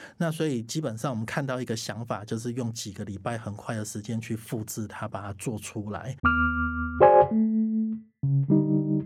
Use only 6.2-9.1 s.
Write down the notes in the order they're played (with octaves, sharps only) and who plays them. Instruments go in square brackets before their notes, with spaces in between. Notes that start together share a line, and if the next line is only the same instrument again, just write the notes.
[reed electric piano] D#2 B3 D6 F6
F#4 G#4 C5 D5 G#5
A3
C#3
D3 G3 D#4